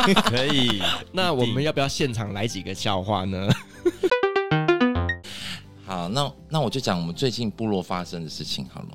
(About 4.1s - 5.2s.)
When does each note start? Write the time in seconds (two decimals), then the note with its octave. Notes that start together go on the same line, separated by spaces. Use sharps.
4.11 B4
4.23 G4
4.36 G4
4.51 D#3
4.68 F4
4.81 B3
4.95 F2
5.09 A#6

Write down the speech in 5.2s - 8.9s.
好，那那我就讲我们最近部落发生的事情好了。